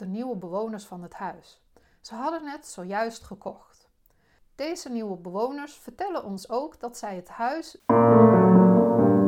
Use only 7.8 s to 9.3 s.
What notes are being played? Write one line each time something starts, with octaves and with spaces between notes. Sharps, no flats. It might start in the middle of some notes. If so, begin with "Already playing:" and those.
A#2
A3
F#3
A#2
A#2
G2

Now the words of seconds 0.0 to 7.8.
de nieuwe bewoners van het huis. Ze hadden het zojuist gekocht. Deze nieuwe bewoners vertellen ons ook dat zij het huis